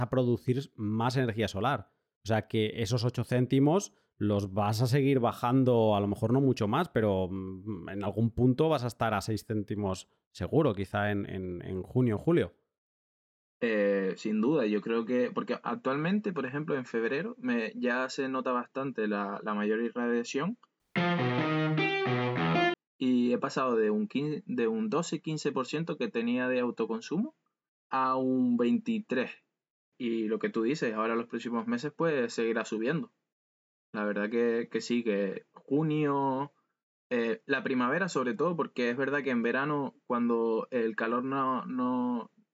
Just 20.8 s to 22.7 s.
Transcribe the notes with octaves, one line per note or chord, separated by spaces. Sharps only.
F3
B2
D#3
G4
B2
E2
F4